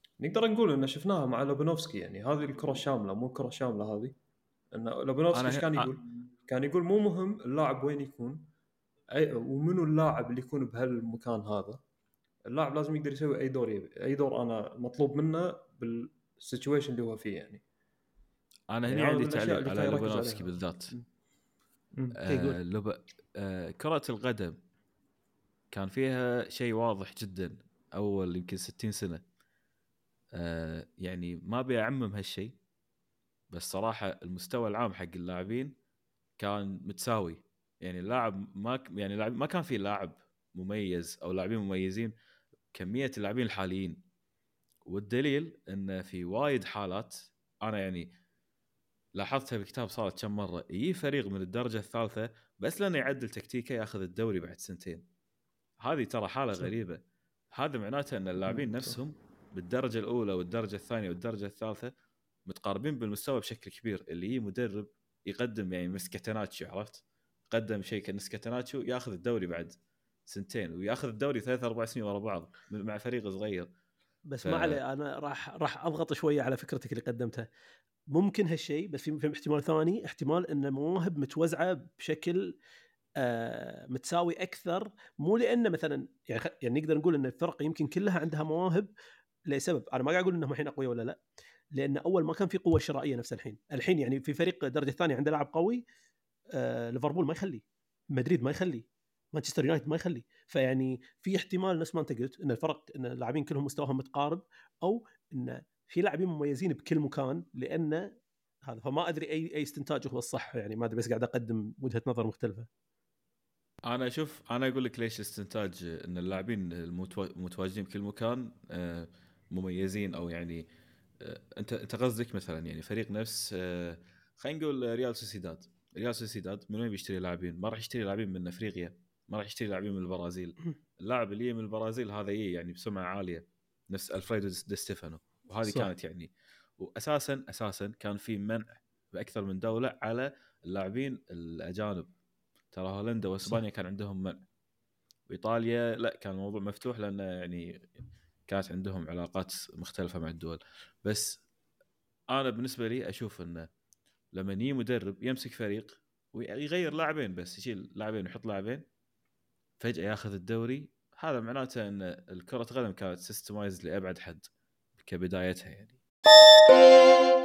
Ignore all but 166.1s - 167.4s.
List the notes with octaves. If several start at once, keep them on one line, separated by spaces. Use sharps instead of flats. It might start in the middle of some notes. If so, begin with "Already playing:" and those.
D#5 A5 A6 A#6
C4 F4 C5